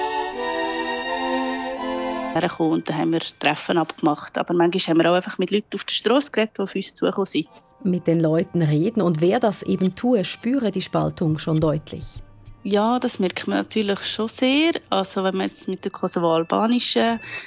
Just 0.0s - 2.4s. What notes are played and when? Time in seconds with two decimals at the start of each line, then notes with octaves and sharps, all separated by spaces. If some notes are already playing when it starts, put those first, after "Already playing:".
Already playing: D4 F#4 A4 A#5
0.33 B3 E4 G4 A#5
1.05 C4 F4 A4
1.77 A3 C4 F4 B5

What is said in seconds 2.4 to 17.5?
hergekommen und da haben wir Treffen abgemacht. Aber manchmal haben wir auch einfach mit Leuten auf der Straße geredet, die auf uns zugekommen sind. Mit den Leuten reden und wer das eben tue, spüre die Spaltung schon deutlich. Ja, das merkt man natürlich schon sehr. Also wenn man jetzt mit der kosovo-albanischen